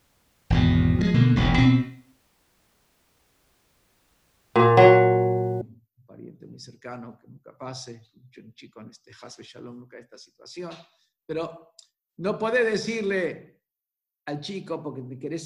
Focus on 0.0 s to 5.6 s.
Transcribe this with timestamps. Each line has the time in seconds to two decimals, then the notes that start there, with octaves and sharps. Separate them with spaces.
0.50 G#1 E2 B2
0.99 F3 F#3 G#3
1.14 B2 D3 A#3
1.36 E1 B1 A2
1.58 B2 C4
4.56 A#2
4.77 F#3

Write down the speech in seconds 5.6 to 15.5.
un pariente muy cercano que nunca pase, un chico en este Hasbe Shalom nunca esta situación, pero no puede decirle al chico porque te querés